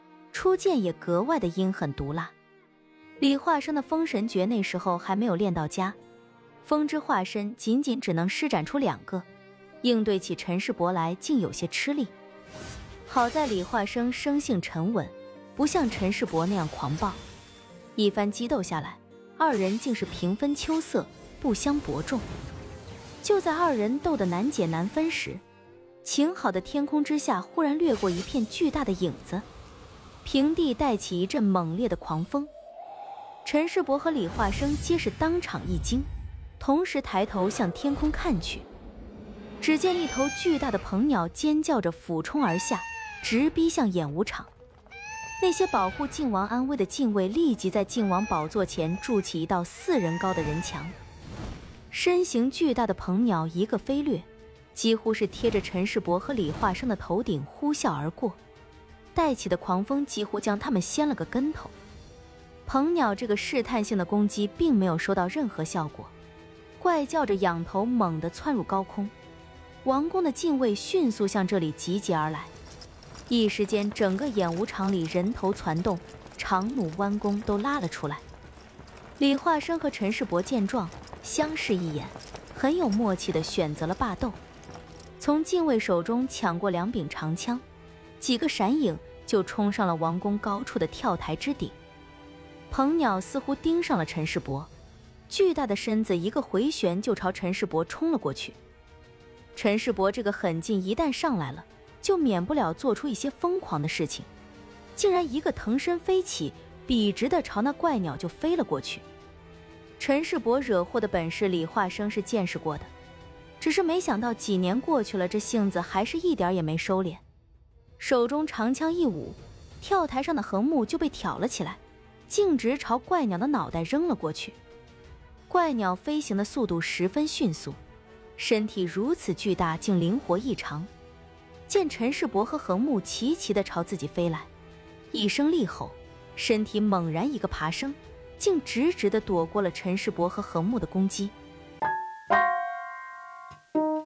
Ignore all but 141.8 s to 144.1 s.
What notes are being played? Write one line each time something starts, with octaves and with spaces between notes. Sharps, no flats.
A5 G#6
F5 F#5 C6 C#6 G6 A#6
D#4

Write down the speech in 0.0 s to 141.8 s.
出剑也格外的阴狠毒辣。李化生的封神诀那时候还没有练到家，风之化身仅仅只能施展出两个，应对起陈世伯来竟有些吃力。好在李化生生性沉稳，不像陈世伯那样狂暴。一番激斗下来，二人竟是平分秋色，不相伯仲。就在二人斗得难解难分时，晴好的天空之下，忽然掠过一片巨大的影子，平地带起一阵猛烈的狂风。陈世伯和李化生皆是当场一惊，同时抬头向天空看去，只见一头巨大的鹏鸟尖叫着俯冲而下，直逼向演武场。那些保护靖王安危的禁卫立即在靖王宝座前筑起一道四人高的人墙，身形巨大的鹏鸟一个飞掠。几乎是贴着陈世伯和李化生的头顶呼啸而过，带起的狂风几乎将他们掀了个跟头。鹏鸟这个试探性的攻击并没有收到任何效果，怪叫着仰头猛地窜入高空。王宫的禁卫迅速向这里集结而来，一时间整个演武场里人头攒动，长弩弯弓都拉了出来。李化生和陈世伯见状相视一眼，很有默契地选择了霸斗。从禁卫手中抢过两柄长枪，几个闪影就冲上了王宫高处的跳台之顶。鹏鸟似乎盯上了陈世伯，巨大的身子一个回旋就朝陈世伯冲了过去。陈世伯这个狠劲一旦上来了，就免不了做出一些疯狂的事情，竟然一个腾身飞起，笔直的朝那怪鸟就飞了过去。陈世伯惹祸的本事，李化生是见识过的，只是没想到几年过去了，这性子还是一点也没收敛，手中长枪一舞，跳台上的横木就被挑了起来。径直朝怪鸟的脑袋扔了过去。怪鸟飞行的速度十分迅速，身体如此巨大，竟灵活异常。见陈世伯和横木齐齐的朝自己飞来，一声厉吼，身体猛然一个爬升，竟直直的躲过了陈世伯和横木的攻击。